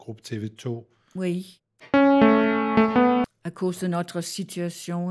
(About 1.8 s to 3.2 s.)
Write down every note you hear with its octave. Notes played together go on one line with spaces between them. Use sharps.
C#4
A3
A3
B3